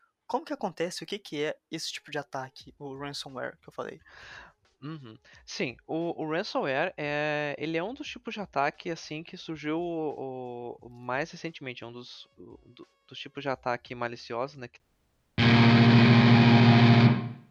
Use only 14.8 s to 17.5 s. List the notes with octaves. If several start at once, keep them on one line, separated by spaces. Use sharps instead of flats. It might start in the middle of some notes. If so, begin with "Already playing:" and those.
C2 A#2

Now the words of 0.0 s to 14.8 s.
como que acontece? O que, que é esse tipo de ataque, o ransomware que eu falei? Uhum. Sim, o, o ransomware é, ele é um dos tipos de ataque assim que surgiu o, o- mais recentemente, é um dos, do- dos tipos de ataque maliciosos, né, que